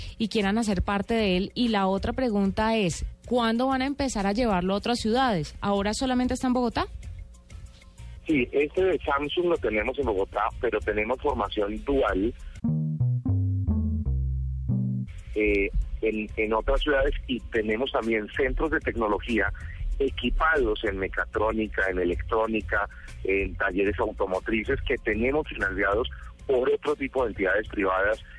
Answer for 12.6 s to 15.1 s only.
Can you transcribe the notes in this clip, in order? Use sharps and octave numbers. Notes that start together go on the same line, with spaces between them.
D#3 A#3
B2
G2 C4
E2 G#3 A3
C2
B2 G3